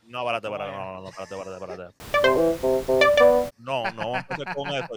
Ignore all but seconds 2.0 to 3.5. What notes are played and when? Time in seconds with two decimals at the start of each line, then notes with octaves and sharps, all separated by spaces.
2.14 D5
2.24 C3 C5
2.37 E3
2.63 C3
2.88 C3
3.01 D5
3.17 B3 D5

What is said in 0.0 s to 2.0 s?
no, espérate, espérate, no, no, no, espérate, espérate, espérate.